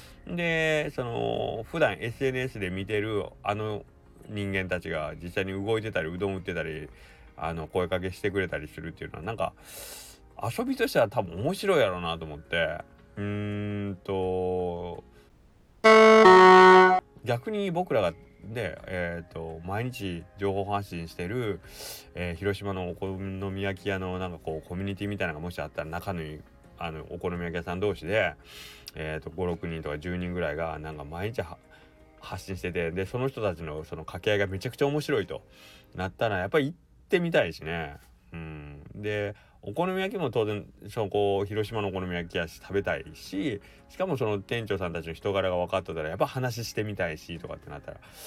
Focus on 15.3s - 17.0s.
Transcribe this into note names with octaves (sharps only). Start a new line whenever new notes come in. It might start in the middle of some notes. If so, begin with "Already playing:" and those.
A3
F#3 F#5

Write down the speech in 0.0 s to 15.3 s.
でその普段 SNS で見てるあの 人間たちが実際に動いてたりうどん売ってたりあの声かけしてくれたりするっていうのはなんか遊びとしては多分面白いやろうなと思ってうーんと